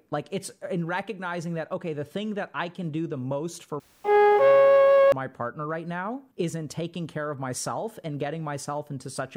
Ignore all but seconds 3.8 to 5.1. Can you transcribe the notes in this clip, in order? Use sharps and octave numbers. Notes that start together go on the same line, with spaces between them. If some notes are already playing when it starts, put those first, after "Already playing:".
G#4
C#5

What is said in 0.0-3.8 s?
Like it's in recognizing that, okay, the thing that I can do the most for